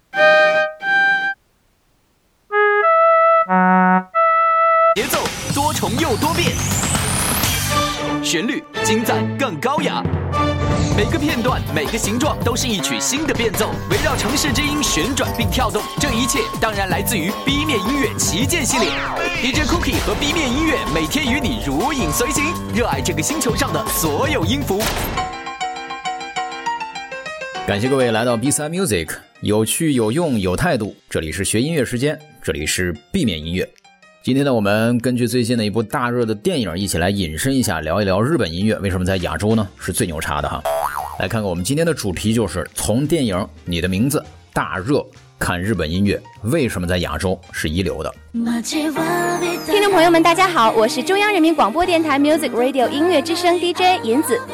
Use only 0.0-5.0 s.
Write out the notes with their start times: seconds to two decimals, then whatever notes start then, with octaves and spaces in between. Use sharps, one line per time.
0.15 D#5 G5
0.84 G5
2.52 G#4
2.82 E5
3.48 F#3
4.14 E5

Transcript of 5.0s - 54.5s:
节奏多重又多变，旋律精湛更高雅。每个片段、每个形状都是一曲新的变奏，围绕城市之音旋转并跳动。这一切当然来自于 B 面音乐旗舰系列，DJ Cookie 和 B 面音乐每天与你如影随形，热爱这个星球上的所有音符。感谢各位来到 B 三 Music，有趣有用有态度。这里是学音乐时间，这里是 B 面音乐。今天呢，我们根据最近的一部大热的电影，一起来引申一下，聊一聊日本音乐为什么在亚洲呢是最牛叉的哈。来看看我们今天的主题，就是从电影《你的名字》大热。看日本音乐为什么在亚洲是一流的？听众朋友们，大家好，我是中央人民广播电台 Music Radio 音乐之声 DJ 银子。